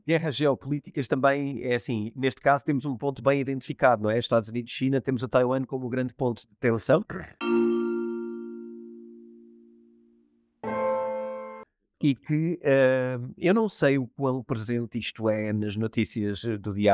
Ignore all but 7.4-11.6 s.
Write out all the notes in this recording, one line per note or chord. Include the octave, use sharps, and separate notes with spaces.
A#3 D4 F4
A3 C5